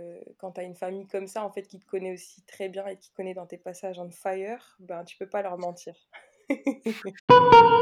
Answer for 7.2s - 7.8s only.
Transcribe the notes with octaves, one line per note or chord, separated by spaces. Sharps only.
B4
A#4